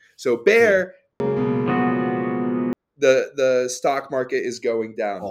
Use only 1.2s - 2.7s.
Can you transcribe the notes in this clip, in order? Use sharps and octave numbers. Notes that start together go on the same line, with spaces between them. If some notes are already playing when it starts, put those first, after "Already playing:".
Already playing: C#3 F#3 G#3 A#3
B2
F3 G#3 B3 F#4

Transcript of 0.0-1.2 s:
So bear.